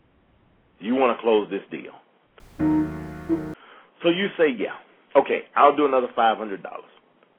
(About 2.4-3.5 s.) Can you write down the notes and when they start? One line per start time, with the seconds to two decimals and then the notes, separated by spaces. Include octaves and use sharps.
2.59 D#2 D#3 F#3 A3 D#4
3.28 D#3 F#3 A3 E4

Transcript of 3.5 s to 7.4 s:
So you say, yeah. Okay, I'll do another $500. The